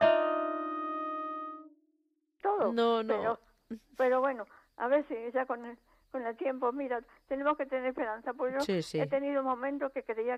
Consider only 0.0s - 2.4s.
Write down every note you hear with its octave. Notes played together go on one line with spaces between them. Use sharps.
D4 D#4 F4 D#5 E5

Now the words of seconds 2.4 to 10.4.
todo. No, no. Pero, pero bueno, a ver si ya con el, con el tiempo, mira, tenemos que tener esperanza, porque yo Sí, sí. he tenido momentos que creía